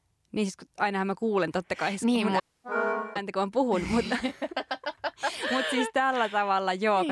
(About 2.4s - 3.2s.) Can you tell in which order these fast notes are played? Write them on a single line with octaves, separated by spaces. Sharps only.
B3 G#3 A#4 A3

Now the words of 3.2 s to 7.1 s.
ääntä, kun mä puhun, mutta... Mutta siis tällä tavalla joo, niin.